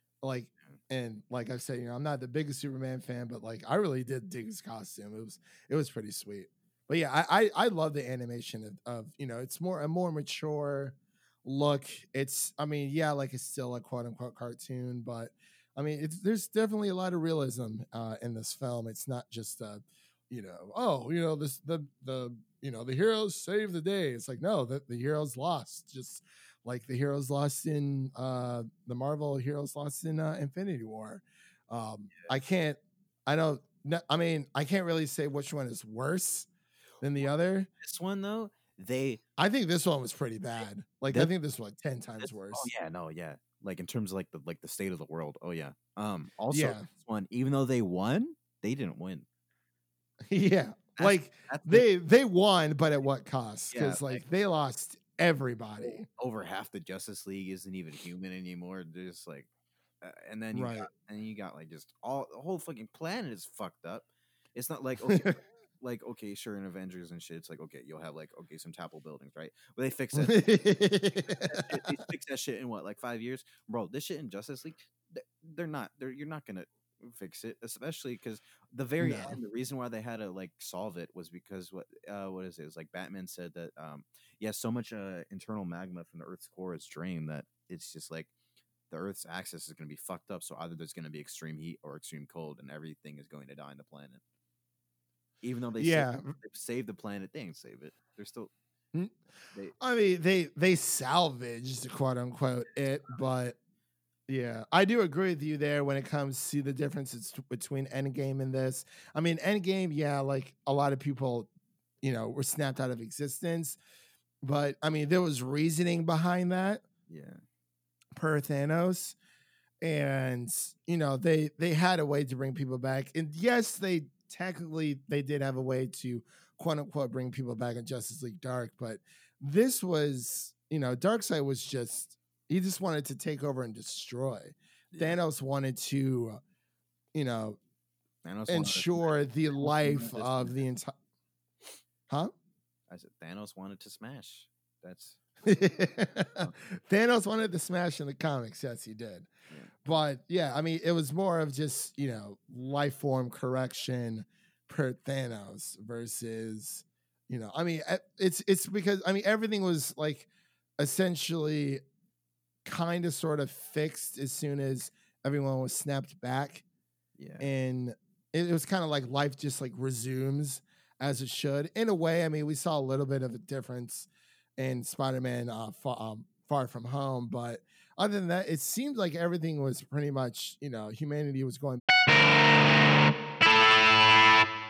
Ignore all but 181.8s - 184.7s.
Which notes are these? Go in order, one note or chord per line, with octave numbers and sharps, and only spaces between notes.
F#5
D2 A#4
E4 A4